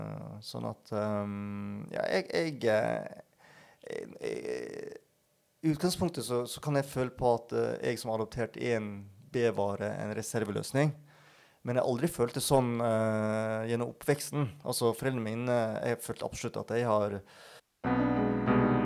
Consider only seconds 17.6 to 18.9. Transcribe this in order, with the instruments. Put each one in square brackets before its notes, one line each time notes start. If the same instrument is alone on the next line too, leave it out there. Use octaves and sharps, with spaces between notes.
[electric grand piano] B1 B2 B3 [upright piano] C4
[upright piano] D4
G#3
[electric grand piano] C2 B2 G3 B3 [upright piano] G#3
[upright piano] D#3